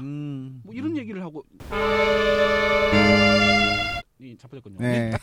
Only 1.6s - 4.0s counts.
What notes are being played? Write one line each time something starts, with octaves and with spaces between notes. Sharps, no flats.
G#3 A4 D5
G#2 F5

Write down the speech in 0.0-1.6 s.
음. 뭐 이런 얘기를 하고